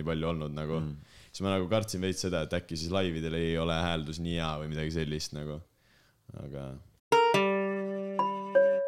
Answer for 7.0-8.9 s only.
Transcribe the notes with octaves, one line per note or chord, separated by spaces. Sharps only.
A#4
G3
B5
C#5